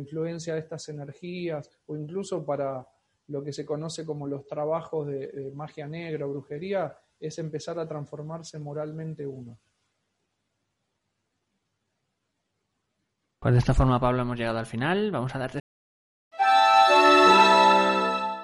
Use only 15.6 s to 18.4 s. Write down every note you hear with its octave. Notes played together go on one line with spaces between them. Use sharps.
E5 G5 A5 E6
D4 F#4
C2 G3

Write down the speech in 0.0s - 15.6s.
influencia de estas energías o incluso para lo que se conoce como los trabajos de, magia negra o brujería es empezar a transformarse moralmente uno. Pues de esta forma, Pablo, hemos llegado al final. Vamos a darte